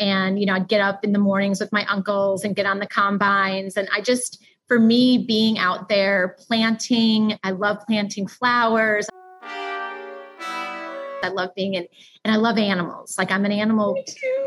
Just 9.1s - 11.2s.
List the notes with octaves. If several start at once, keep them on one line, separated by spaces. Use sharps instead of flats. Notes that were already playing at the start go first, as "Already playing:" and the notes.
Already playing: F#4
A#3 D4 G4 G#4
C#5
G3 B3 E4 D5
C#5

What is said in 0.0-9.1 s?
And you know i'd get up in the mornings with my uncles and get on the combines. And i just for me being out there planting i love planting flowers.